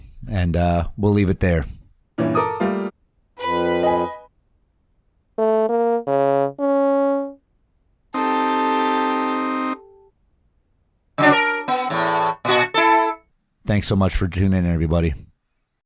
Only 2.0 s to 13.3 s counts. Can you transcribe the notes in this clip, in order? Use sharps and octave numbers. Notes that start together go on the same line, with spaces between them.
G2 A#2 E3 C#4 E4
A4 A#4 D6 D#6
G3 A3 A#3 F4
F2 B4
D#5 G#5
A3
A#3
C#3
C#4
C4 D#4 G4 A4
C#3 F#3 D4
A#4
B3
E2 A2
A#2 F#4
E4 A4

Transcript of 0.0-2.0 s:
and, uh, we'll leave it there.